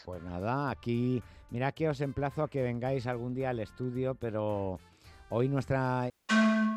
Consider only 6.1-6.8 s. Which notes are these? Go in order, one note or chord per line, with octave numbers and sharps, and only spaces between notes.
A3